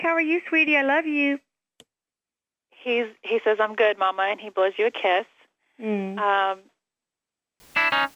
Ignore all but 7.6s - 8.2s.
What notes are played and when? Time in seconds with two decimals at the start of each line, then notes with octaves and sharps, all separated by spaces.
7.76 D4 E4
7.92 C#4 D#4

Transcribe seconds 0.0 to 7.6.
How are you, sweetie? I love you. he's he says, "I'm good, Mama," and he blows you a kiss. Mm. Um,